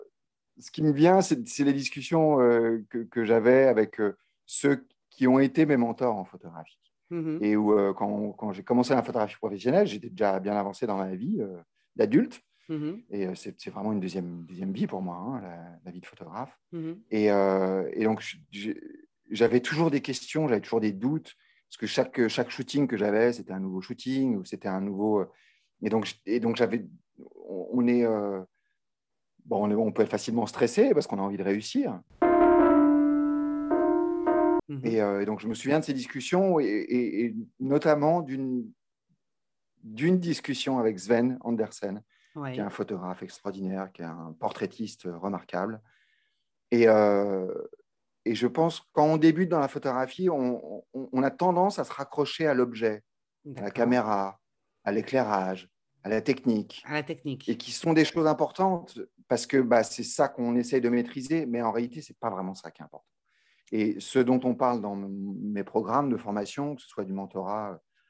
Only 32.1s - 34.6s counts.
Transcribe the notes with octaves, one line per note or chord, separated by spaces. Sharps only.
D#4 F4
D#4 F4
D4 E4
D#4 F4
D#4 F4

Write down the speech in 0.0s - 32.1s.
ce qui me vient, c'est les discussions euh, que, j'avais avec euh, ceux qui ont été mes mentors en photographie. Mm-hmm. Et où, euh, quand, j'ai commencé la photographie professionnelle, j'étais déjà bien avancé dans ma vie d'adulte. Mm-hmm. Et c'est vraiment une deuxième, deuxième vie pour moi, hein, la, vie de photographe. Mm-hmm. et, donc, j'avais toujours des questions, j'avais toujours des doutes, parce que chaque, chaque shooting que j'avais, c'était un nouveau shooting, ou c'était un nouveau. Et donc, et donc j'avais. On est. Bon, on, peut être facilement stressé parce qu'on a envie de réussir.